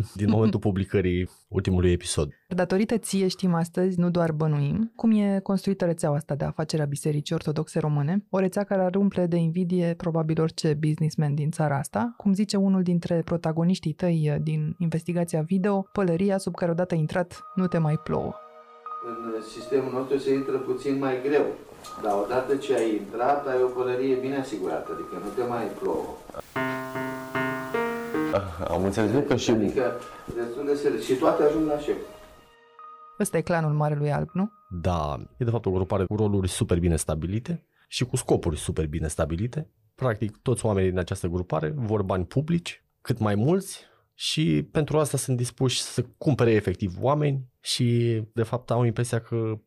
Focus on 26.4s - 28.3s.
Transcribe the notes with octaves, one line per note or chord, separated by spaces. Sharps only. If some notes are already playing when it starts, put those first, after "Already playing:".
C3
C3
C3
A#3
D#3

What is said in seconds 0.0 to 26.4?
din momentul publicării ultimului episod. Datorită ție știm astăzi, nu doar bănuim, cum e construită rețeaua asta de afaceri a Bisericii Ortodoxe Române, o rețea care ar umple de invidie probabil orice businessman din țara asta, cum zice unul dintre protagoniștii tăi uh, din investigația video, pălăria sub care odată intrat nu te mai plouă. În sistemul nostru se intră puțin mai greu. Dar odată ce ai intrat, ai o pălărie bine asigurată, adică nu te mai plouă.